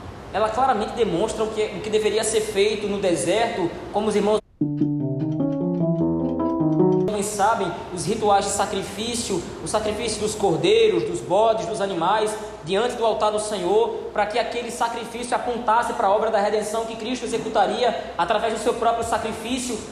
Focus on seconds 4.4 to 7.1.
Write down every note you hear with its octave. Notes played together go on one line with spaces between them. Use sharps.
D3
D3
C3
D#3
C#4
F3
E3
E2
C4
E4
D#3
F#3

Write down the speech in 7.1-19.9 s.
bem sabem, os rituais de sacrifício, o sacrifício dos cordeiros, dos bodes, dos animais, diante do altar do Senhor, para que aquele sacrifício apontasse para a obra da redenção que Cristo executaria através do seu próprio sacrifício.